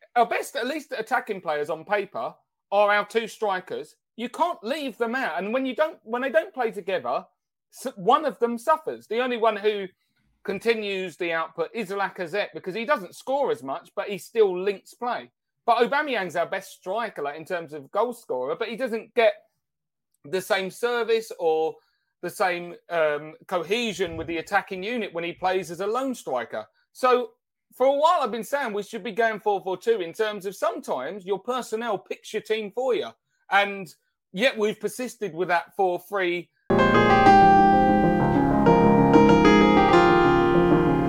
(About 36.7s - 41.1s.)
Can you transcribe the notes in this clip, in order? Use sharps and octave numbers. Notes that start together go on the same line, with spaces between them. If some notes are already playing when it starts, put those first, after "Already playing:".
Already playing: A#2 F3 G#3 G4 C#5
C4 C5
A#2 G#4
G#3 G4
G#2 G4
F3
G#2
C4
G#2
F3
C#2
C#3
G#3
F3 A#4
C#2
C#3
G#2 A#4
F3 A#4
G#2 G#4
C4 G#4
G#2 G4
G4
F3 F4
D#2
C#3
A#3
F3
D#2
C#3